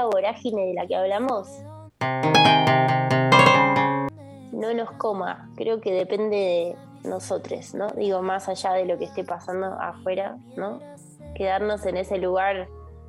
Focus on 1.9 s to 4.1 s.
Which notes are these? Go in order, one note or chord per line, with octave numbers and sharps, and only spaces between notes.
C3
D#3
G#5
C3 G5
C3
C3
C3
G3 C5
C#5
C5
C#3
C#3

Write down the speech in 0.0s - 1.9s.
vorágine de la que hablamos